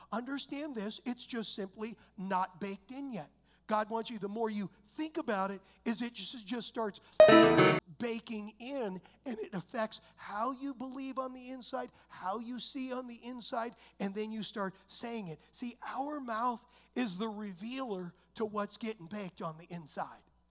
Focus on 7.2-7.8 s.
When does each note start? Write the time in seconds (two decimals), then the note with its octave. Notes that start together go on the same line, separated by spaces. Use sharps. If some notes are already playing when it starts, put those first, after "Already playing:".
Already playing: D#5
7.28 A3 E4
7.43 E2
7.57 D#3 F#3 A3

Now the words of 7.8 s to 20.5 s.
baking in and it affects how you believe on the inside, how you see on the inside, and then you start saying it. See, our mouth is the revealer to what's getting baked on the inside.